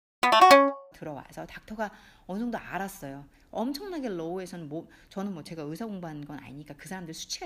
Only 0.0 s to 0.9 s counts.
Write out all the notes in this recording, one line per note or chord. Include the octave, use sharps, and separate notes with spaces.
B3
A3
F#4
C#4